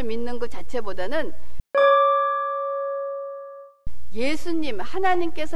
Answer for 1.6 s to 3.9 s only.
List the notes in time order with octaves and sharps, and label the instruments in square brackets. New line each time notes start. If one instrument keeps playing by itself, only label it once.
[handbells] C#5 D6